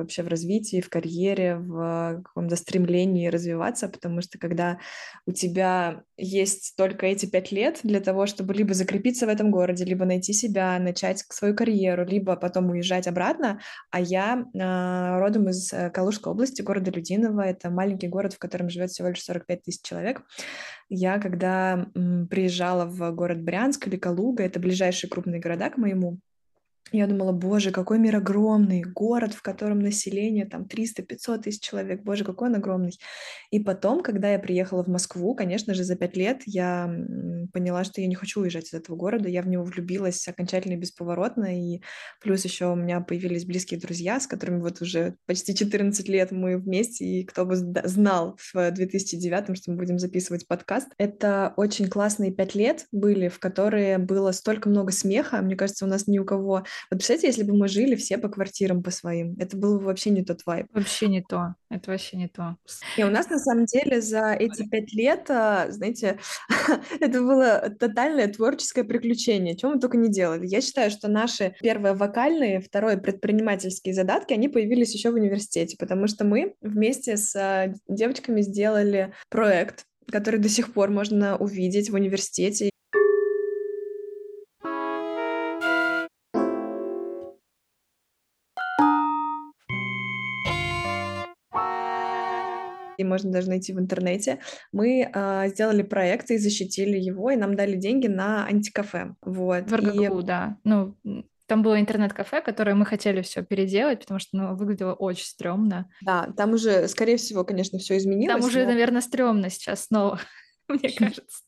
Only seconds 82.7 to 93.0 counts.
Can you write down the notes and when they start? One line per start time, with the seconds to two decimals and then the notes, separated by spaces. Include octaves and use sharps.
82.93 G4 G#4 A6
84.64 C#4 E4 G#4
85.17 A#4
85.62 E4 B4 F5 F6
86.34 A3 C4 E4 F4 G4 C#5
88.57 F#5 F6 F#6
88.79 D4 A#5 D#6
89.70 B2 G3 C6 C#7
90.45 C2 G2 D3 F4
90.84 G2 D5 F5
91.54 A#3 F#4 G5 A5 C#6 E6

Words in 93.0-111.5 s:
и можно даже найти в интернете. Мы э, сделали проект и защитили его, и нам дали деньги на антикафе. Вот. В РГГУ, и... да. Ну, там было интернет-кафе, которое мы хотели все переделать, потому что оно выглядело очень стрёмно. Да, там уже, скорее всего, конечно, все изменилось. Там уже, но... наверное, стрёмно сейчас снова. Мне кажется